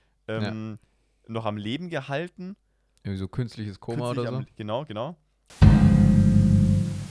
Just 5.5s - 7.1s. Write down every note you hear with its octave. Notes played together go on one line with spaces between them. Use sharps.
G1 G#2 C#3 F3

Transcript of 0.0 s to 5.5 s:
ähm, noch am Leben gehalten. Irgendwie so künstliches Koma Künstlich oder so. am, genau, genau.